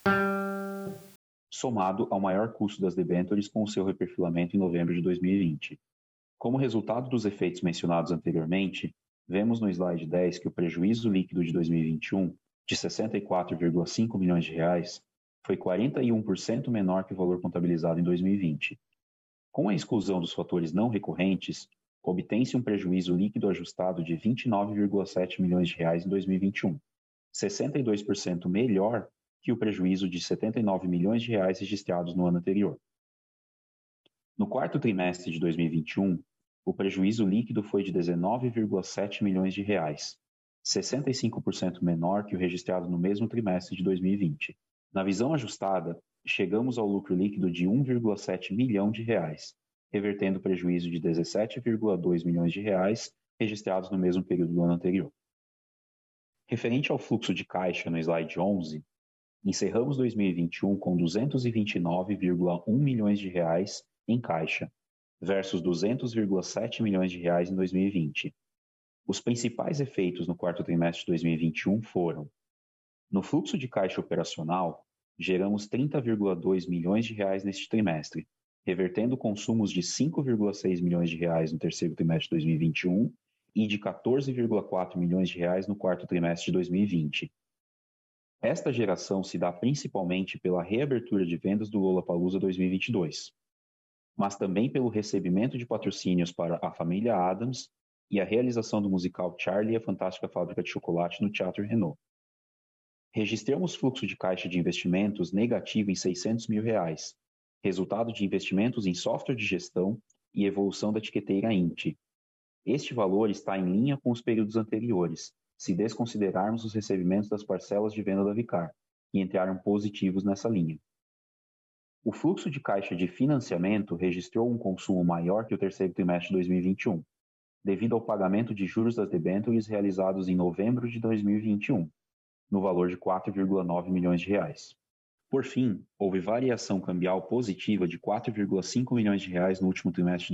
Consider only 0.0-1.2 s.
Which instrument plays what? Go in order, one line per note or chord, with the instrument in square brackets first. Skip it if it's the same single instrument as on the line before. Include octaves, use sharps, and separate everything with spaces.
[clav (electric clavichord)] G3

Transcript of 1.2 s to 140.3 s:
somado ao maior custo das debêntures com o seu reperfilamento em novembro de 2020. Como resultado dos efeitos mencionados anteriormente, vemos no slide 10 que o prejuízo líquido de 2021, de 64,5 milhões de reais, foi 41% menor que o valor contabilizado em 2020. Com a exclusão dos fatores não recorrentes, obtém-se um prejuízo líquido ajustado de 29,7 milhões de reais em 2021, 62% melhor que o prejuízo de 79 milhões de reais registrados no ano anterior. No quarto trimestre de 2021, o prejuízo líquido foi de 19,7 milhões de reais, 65% menor que o registrado no mesmo trimestre de 2020. Na visão ajustada, chegamos ao lucro líquido de 1,7 milhão de reais, revertendo o prejuízo de 17,2 milhões de reais registrados no mesmo período do ano anterior. Referente ao fluxo de caixa no slide 11, encerramos 2021 com 229,1 milhões de reais em caixa, versus 200,7 milhões de reais em 2020. Os principais efeitos no quarto trimestre de 2021 foram: no fluxo de caixa operacional, geramos 30,2 milhões de reais neste trimestre, revertendo consumos de 5,6 milhões de reais no terceiro trimestre de 2021 e de 14,4 milhões de reais no quarto trimestre de 2020. Esta geração se dá principalmente pela reabertura de vendas do Lollapalooza 2022, mas também pelo recebimento de patrocínios para a família Adams e a realização do musical Charlie e a Fantástica Fábrica de Chocolate no Teatro Renault. Registramos fluxo de caixa de investimentos negativo em 600 mil reais, resultado de investimentos em software de gestão e evolução da etiqueteira INT. Este valor está em linha com os períodos anteriores, se desconsiderarmos os recebimentos das parcelas de venda da Vicar, que entraram positivos nessa linha. O fluxo de caixa de financiamento registrou um consumo maior que o terceiro trimestre de 2021, devido ao pagamento de juros das debêntures realizados em novembro de 2021, no valor de 4,9 milhões de reais. Por fim, houve variação cambial positiva de 4,5 milhões de reais no último trimestre de